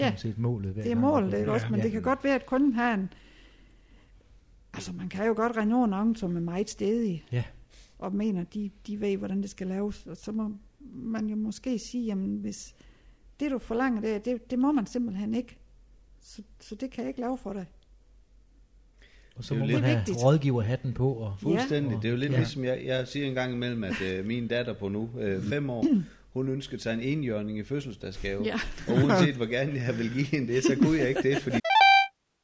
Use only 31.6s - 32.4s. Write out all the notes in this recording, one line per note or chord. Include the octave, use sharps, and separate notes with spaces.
E5
G5
A5
G5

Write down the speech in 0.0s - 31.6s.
sådan set målet. hver Det er målet, får- ikke også? Men Ja. det kan godt være, at kunden har en... Altså, man kan jo godt regne over nogen, som er meget stedige. Ja. Og mener, de, de ved, hvordan det skal laves. Og så må man jo måske sige, jamen, hvis det, du forlanger, det, det, det må man simpelthen ikke. Så, så det kan jeg ikke lave for dig. Og så Det er må man lidt- have vigtigt. rådgiverhatten på. Og, Fuldstændig. Ja. Det er jo lidt Ja. ja. ligesom, jeg, jeg siger en gang imellem, at øh, min datter på nu, øh, fem år, hun ønskede sig en enhjørning i fødselsdagsgave. Ja. Og uanset hvor gerne jeg ville give hende det, så kunne jeg ikke det, fordi